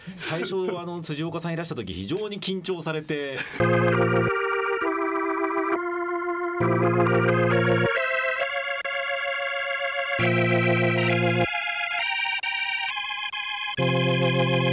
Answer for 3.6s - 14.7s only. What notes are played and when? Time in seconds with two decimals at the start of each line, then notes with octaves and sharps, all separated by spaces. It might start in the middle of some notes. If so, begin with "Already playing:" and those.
Already playing: A#2 F3 G#4 C5
3.92 G4 A#4
4.81 E4 G4
5.72 F4
6.60 A#2 F3 E4 G4
6.83 F4 G#4
7.06 G4 A#4
7.28 G#4 C5
7.50 A#4 C#5
7.95 C5 E5
8.40 C#5 F5
8.85 C#5 F5
10.19 A#2 F3 E5 G5
10.97 A#5
11.09 F5 G#5
11.91 G#5
11.99 G5 A#5
12.43 G5 A#5
12.88 G#5 C6
13.33 G#5 C6
13.77 C3 F3 G#5 C6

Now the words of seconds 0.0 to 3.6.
最初あの辻岡さんいらした時非常に緊張されて